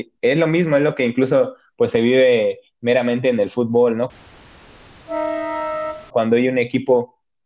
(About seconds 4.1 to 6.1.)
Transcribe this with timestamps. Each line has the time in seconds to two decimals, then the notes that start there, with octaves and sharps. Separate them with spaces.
5.10 D#4 E5